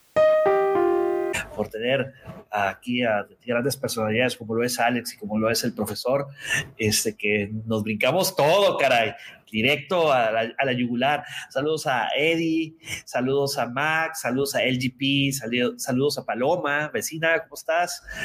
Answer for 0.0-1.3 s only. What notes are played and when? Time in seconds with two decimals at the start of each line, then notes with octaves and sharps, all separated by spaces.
0.16 D#5
0.46 G4
0.75 F4